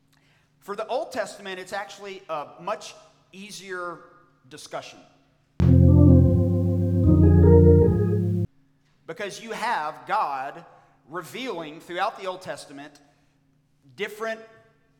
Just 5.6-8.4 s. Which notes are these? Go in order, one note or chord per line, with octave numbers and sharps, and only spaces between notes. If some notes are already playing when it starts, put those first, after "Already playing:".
Already playing: F2 C3 F3
C4
D4
C4
G2 F3
F2 D3 F3 D#4
G#4
A#4
A#4
G#2 F3 G#4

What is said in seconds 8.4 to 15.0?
because you have God revealing throughout the Old Testament different